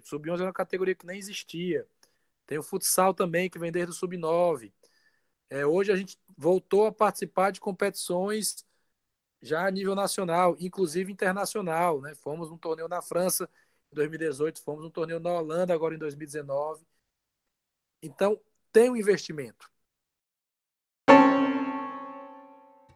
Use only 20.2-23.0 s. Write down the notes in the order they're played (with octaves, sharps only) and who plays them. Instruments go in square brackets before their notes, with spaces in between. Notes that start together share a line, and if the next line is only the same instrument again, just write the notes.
[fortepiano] C4 C#4 C#5 A5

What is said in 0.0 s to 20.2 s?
Sub-11 é uma categoria que nem existia. Tem o futsal também, que vem desde o sub-9. É, hoje a gente voltou a participar de competições já a nível nacional, inclusive internacional. Né? Fomos num torneio na França em 2018, fomos num torneio na Holanda agora em 2019. Então, tem um investimento.